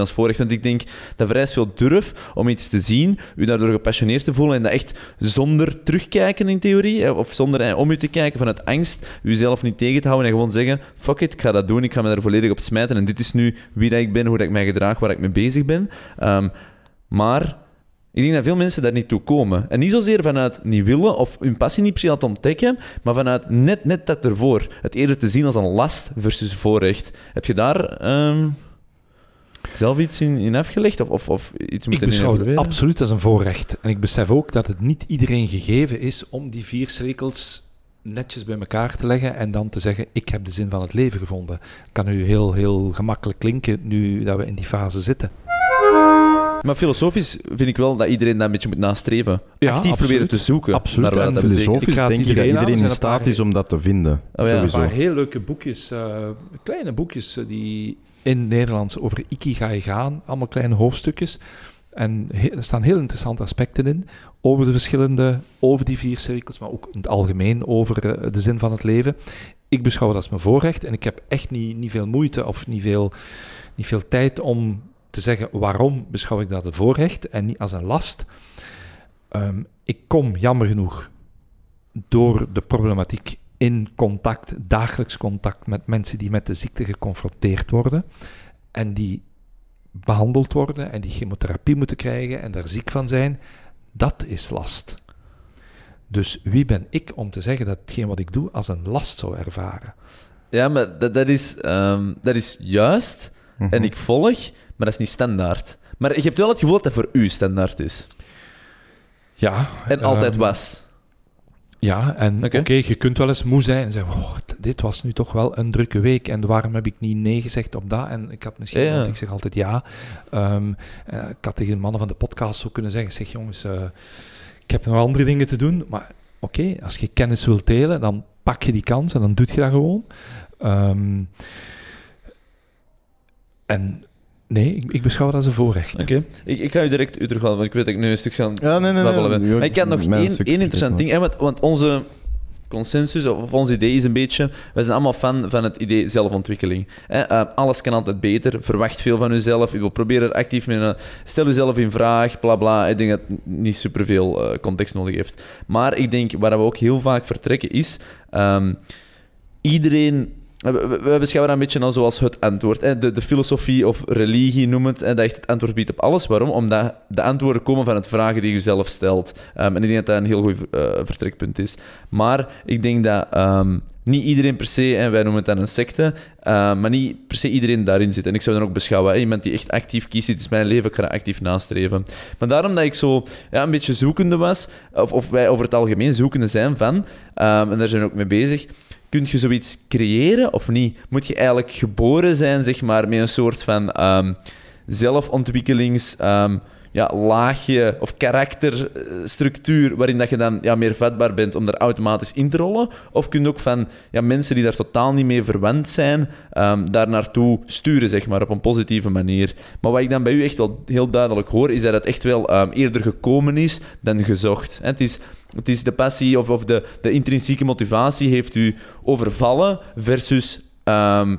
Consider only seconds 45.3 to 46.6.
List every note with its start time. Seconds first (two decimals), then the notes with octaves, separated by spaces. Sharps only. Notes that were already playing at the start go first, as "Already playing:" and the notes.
45.49 F5
45.60 F#5
45.70 C5
45.81 G#4
45.91 D#4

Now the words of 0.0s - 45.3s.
als voorrecht. Want ik denk dat vereist veel durf om iets te zien, u daardoor gepassioneerd te voelen en dat echt zonder terugkijken in theorie, hè, of zonder eh, om u te kijken vanuit angst, uzelf niet tegen te houden en gewoon zeggen, fuck it, ik ga dat doen, ik ga me daar volledig op smijten en dit is nu wie dat ik ben, hoe dat ik mij gedraag, waar ik mee bezig ben. Ehm, maar ik denk dat veel mensen daar niet toe komen. En niet zozeer vanuit niet willen of hun passie niet precies aan het ontdekken, maar vanuit net, net dat ervoor. Het eerder te zien als een last versus voorrecht. Heb je daar ehm, zelf iets in, in afgelegd of, of, of iets Ik moeten beschouw het evalueren? absoluut als een voorrecht. En ik besef ook dat het niet iedereen gegeven is om die vier cirkels netjes bij elkaar te leggen en dan te zeggen, ik heb de zin van het leven gevonden. Kan u heel, heel gemakkelijk klinken nu dat we in die fase zitten.